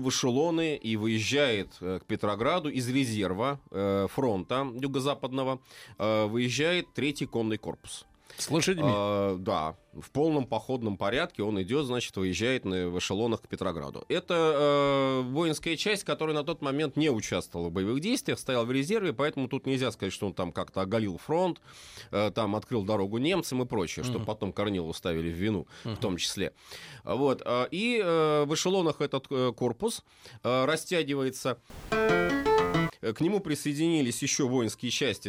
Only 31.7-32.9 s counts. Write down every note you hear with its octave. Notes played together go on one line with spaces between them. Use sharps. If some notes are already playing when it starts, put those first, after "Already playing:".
A3
F3
C#4
A4
F2
E3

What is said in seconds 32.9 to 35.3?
К нему присоединились еще воинские части,